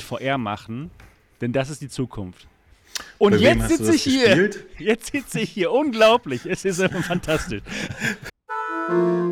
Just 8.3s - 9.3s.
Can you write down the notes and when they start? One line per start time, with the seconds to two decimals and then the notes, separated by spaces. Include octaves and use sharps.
8.49 A4 B4 A5
8.68 E4
8.89 F3 A3 A#3 F4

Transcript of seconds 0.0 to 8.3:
VR machen, denn das ist die Zukunft. Und Bei jetzt sitze ich hier. Gespielt? Jetzt sitze ich hier. Unglaublich. Es ist einfach fantastisch.